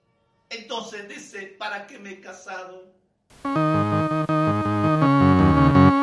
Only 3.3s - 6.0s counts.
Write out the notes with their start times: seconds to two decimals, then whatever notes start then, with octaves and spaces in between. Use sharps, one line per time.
3.45 C#4
3.56 D#3 D#4
3.74 G#2
3.92 D#3
4.11 D#3
4.29 D#3 D#4
4.47 G#2
4.65 G#2
4.84 D#3
5.02 C#3 C#4
5.20 F#2
5.39 D#2
5.57 C#3
5.75 F#2 C#4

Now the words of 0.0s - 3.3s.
Entonces dice, ¿para qué me he casado?